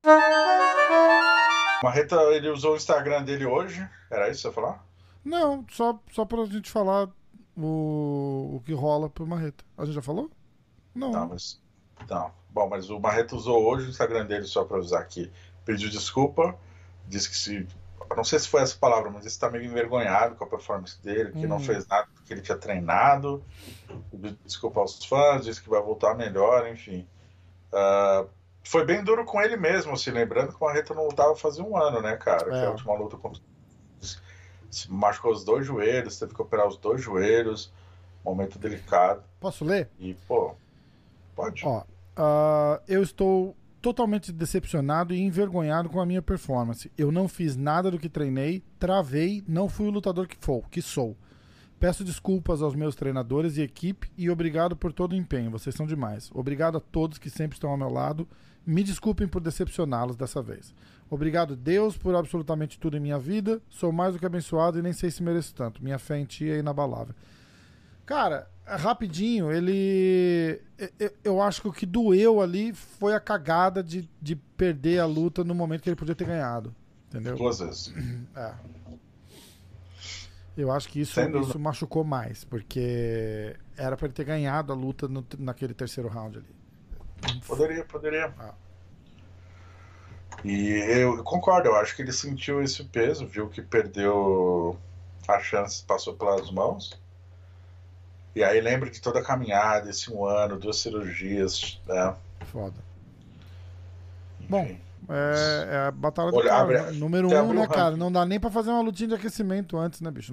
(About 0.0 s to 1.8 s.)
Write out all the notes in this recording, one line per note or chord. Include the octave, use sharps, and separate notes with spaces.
D#4
A5
G6
F#4
C#5
D5
E4
A5
F6
A#5
D6
G5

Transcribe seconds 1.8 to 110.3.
Marreta, ele usou o Instagram dele hoje. Era isso que você ia falar? Não, só, só pra gente falar o, o que rola pro Marreta. A gente já falou? Não. Não, mas. Não. Bom, mas o Marreta usou hoje o Instagram dele só pra avisar que pediu desculpa. Disse que se. Não sei se foi essa palavra, mas disse que tá meio envergonhado com a performance dele, que Hum. não fez nada porque ele tinha treinado. Pediu desculpa aos fãs, disse que vai voltar melhor, enfim. Ah, foi bem duro com ele mesmo, assim, lembrando que o Marreta não lutava fazia um ano, né, cara? Que É. a última luta contra. Se machucou os dois joelhos, teve que operar os dois joelhos. Momento delicado. Posso ler? E, pô, pode. Ó, ah, eu estou totalmente decepcionado e envergonhado com a minha performance. Eu não fiz nada do que treinei, travei, não fui o lutador que, for, que sou. Peço desculpas aos meus treinadores e equipe e obrigado por todo o empenho. Vocês são demais. Obrigado a todos que sempre estão ao meu lado Me desculpem por decepcioná-los dessa vez. Obrigado, Deus, por absolutamente tudo em minha vida. Sou mais do que abençoado e nem sei se mereço tanto. Minha fé em ti é inabalável. Cara, rapidinho, ele. Eu acho que o que doeu ali foi a cagada de, de perder a luta no momento que ele podia ter ganhado. Entendeu? Duas vezes. É. Eu acho que isso, isso machucou mais, porque era para ele ter ganhado a luta no, naquele terceiro round ali. Poderia, poderia. Ah. E eu concordo, eu acho que ele sentiu esse peso, viu que perdeu a chance, passou pelas mãos. E aí lembra de toda a caminhada, esse um ano, duas cirurgias, né? Foda. Enfim. Bom, é, é, a batalha do Olha, cara, abre, número um, né, cara? Não dá nem pra fazer uma lutinha de aquecimento antes, né, bicho?